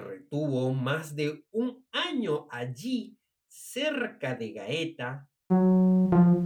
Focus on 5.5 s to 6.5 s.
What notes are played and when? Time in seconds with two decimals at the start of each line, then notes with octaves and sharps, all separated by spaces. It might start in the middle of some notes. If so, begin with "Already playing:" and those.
Already playing: F#3
6.12 F3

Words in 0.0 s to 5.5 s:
retuvo más de un año allí cerca de Gaeta,